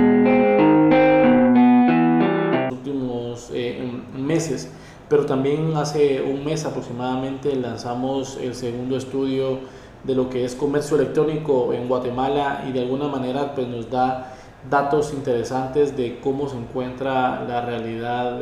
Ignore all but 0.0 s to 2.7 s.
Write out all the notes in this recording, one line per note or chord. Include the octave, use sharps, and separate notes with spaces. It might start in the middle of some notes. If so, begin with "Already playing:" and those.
Already playing: B2 G#3
C4
D#3
C4
B2
B3
E3
G3
C3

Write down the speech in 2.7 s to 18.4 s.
últimos eh, meses, pero también hace un mes aproximadamente lanzamos el segundo estudio de lo que es comercio electrónico en Guatemala y de alguna manera pues nos da datos interesantes de cómo se encuentra la realidad